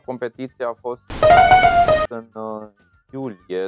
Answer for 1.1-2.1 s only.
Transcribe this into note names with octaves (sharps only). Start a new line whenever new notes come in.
D#5
F5
F#5
F#5
F5
D#5